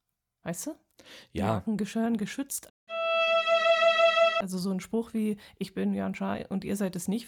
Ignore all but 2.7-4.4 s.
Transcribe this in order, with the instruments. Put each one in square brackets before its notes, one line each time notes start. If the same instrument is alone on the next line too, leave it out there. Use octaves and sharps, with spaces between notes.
[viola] E5